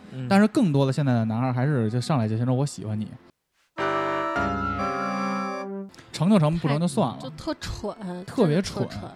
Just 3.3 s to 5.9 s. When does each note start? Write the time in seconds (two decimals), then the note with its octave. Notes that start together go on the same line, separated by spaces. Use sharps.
3.78 G1 E4 G4 D5 A#5 E6 F#6
4.36 C#2 G2 C#3 F5 F6
4.78 G3 C4 C#5 D6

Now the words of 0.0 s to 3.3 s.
嗯，但是更多的现在的男孩还是就上来就先说我喜欢你，